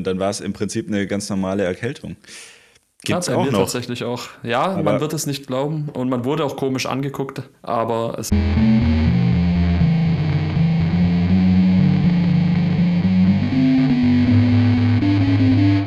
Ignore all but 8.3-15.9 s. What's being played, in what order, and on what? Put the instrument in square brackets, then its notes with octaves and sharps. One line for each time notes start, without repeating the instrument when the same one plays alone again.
[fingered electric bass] E2 G#3
B2 A3
E2 A#3
B2 F3
E2
E2
C#3 E3
F#2
D#3
C#3
C#3 E3
F#2
F3
F#2
G2 F#3
G2
D3
G2 F3
D3
G2
G2 F3
G2 F#3
D3 G3
B3
D3 C4
D3
B3
G2
G#2 B3
G#2
G#2
G#2 D4
C#4
G#2
C4
G#2
D4